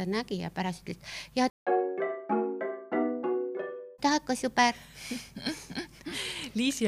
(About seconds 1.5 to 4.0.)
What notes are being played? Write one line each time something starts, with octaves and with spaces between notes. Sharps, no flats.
C#4 F#4 A#4 C#5 F#5
G4 C5 E5
A3 C#4 F#4 A#4
G4 C5 E5
B3 D#4 G4 B4 E5
C#4 F#4 B4
G4 B4 D5